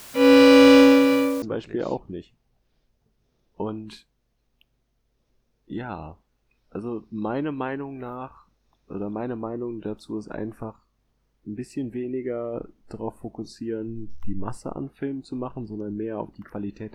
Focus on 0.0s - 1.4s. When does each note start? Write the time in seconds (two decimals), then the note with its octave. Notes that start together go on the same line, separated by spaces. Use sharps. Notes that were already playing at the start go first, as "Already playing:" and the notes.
0.17 C#4 B4 D5